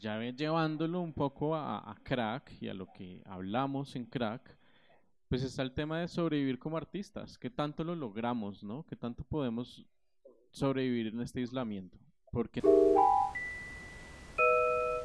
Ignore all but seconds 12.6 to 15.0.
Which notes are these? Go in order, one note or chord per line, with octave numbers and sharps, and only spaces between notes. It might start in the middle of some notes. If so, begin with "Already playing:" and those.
D#4 G4 G#4 A#4 E5
G5 G#5 B5
B6
B4 D#5 E6 D#7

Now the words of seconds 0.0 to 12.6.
ya llevándolo un poco a, crack y a lo que hablamos en crack, pues está el tema de sobrevivir como artistas. ¿Qué tanto lo logramos, no? ¿Qué tanto podemos sobrevivir en este aislamiento? Porque